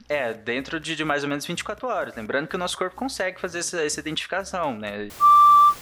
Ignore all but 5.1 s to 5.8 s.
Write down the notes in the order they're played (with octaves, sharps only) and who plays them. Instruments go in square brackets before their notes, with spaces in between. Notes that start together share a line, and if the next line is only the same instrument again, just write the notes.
[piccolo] D6